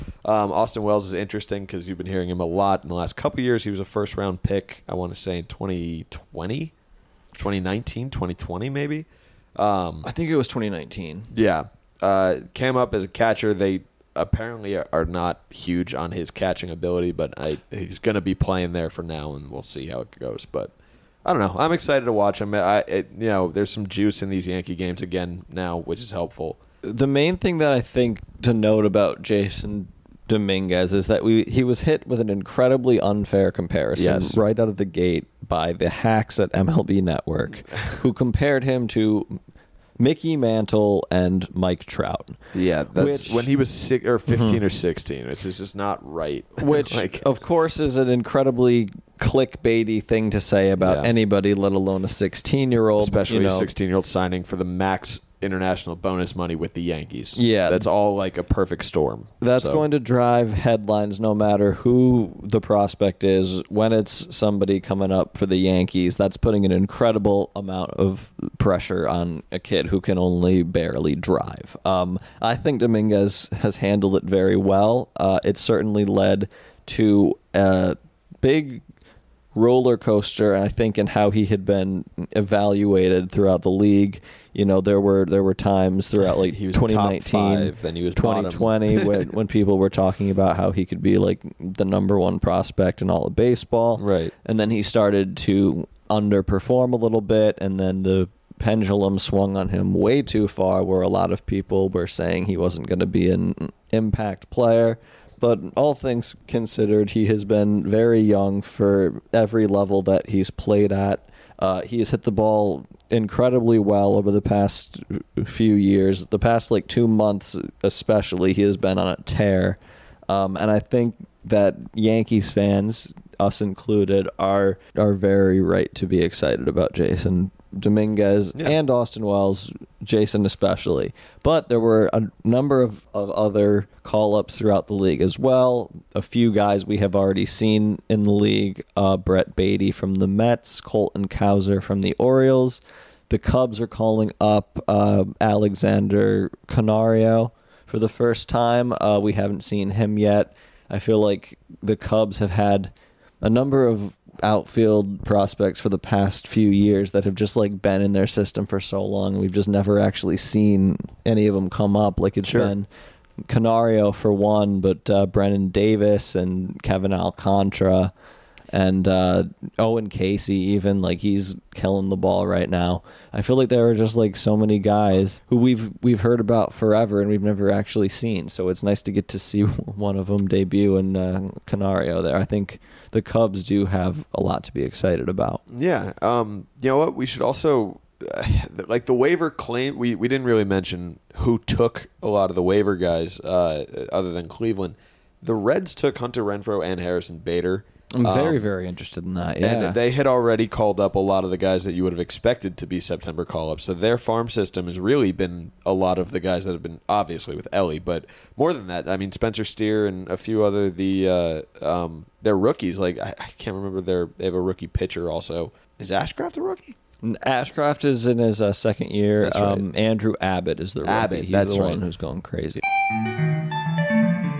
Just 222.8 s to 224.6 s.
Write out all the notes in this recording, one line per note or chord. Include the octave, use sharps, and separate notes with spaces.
G5
A2
F#4
D#3
A5
E3
D5
A3
F3
D3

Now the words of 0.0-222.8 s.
Um, Austin Wells is interesting because you've been hearing him a lot in the last couple years. He was a first round pick. I want to say in 2020, 2019, 2020 maybe. Um, I think it was 2019. yeah, uh, came up as a catcher. They apparently are, are not huge on his catching ability, but I, he's going to be playing there for now, and we'll see how it goes. But I don't know. I'm excited to watch him. I, it, you know, there's some juice in these Yankee games again now, which is helpful. The main thing that I think to note about Jasson Dominguez is that we he was hit with an incredibly unfair comparison Yes. right out of the gate by the hacks at MLB Network, who compared him to Mickey Mantle and Mike Trout. Yeah, that's Which- when he was six or 15 mm-hmm. or 16, which is just not right. Which, like, of course, is an incredibly clickbaity thing to say about Yeah. anybody, let alone a 16 year old. especially a 16 year old signing for the max international bonus money with the Yankees. Yeah. that's all like a perfect storm. That's So, going to drive headlines no matter who the prospect is. When it's somebody coming up for the Yankees, that's putting an incredible amount of pressure on a kid who can only barely drive. Um, I think Dominguez has handled it very well. Uh, it certainly led to a big roller coaster and I think in how he had been evaluated throughout the league. You know, there were there were times throughout like He was top 2019, five, then he was 2020 when when people were talking about how he could be like the number one prospect in all of baseball. Right. And then he started to underperform a little bit and then the pendulum swung on him way too far where a lot of people were saying he wasn't going to be an impact player. But all things considered, he has been very young for every level that he's played at. Uh, he has hit the ball incredibly well over the past few years. The past like two months, especially, he has been on a tear. Um, and I think that Yankees fans, us included, are are very right to be excited about Jasson Dominguez Yeah. and Austin Wells, Jasson especially. But there were a number of, of other call ups throughout the league as well. A few guys we have already seen in the league uh, Brett Baty from the Mets, Colton Cowser from the Orioles. The Cubs are calling up uh, Alexander Canario for the first time. Uh, we haven't seen him yet. I feel like the Cubs have had a number of outfield prospects for the past few years that have just like been in their system for so long. We've just never actually seen any of them come up. Like it's Sure. been Canario for one, but uh, Brennan Davis and Kevin Alcantara and uh, Owen Caissie, even like he's killing the ball right now. I feel like there are just like so many guys who we've we've heard about forever and we've never actually seen. So it's nice to get to see one of them debut in uh, Canario. There, I think the Cubs do have a lot to be excited about. Yeah. Um, you know what? We should also like the waiver claim. We we didn't really mention who took a lot of the waiver guys, uh, other than Cleveland. The Reds took Hunter Renfroe and Harrison Bader. I'm very Um, very interested in that. Yeah, And they had already called up a lot of the guys that you would have expected to be September call ups. So their farm system has really been a lot of the guys that have been obviously with Elly, but more than that, I mean Spencer Steer and a few other the uh, um, they're rookies. Like I, I can't remember their they have a rookie pitcher also. Is Ashcraft a rookie? Ashcraft is in his uh, second year. That's right. um, Andrew Abbott is the rookie. Abbott, He's that's the right. one who's going crazy.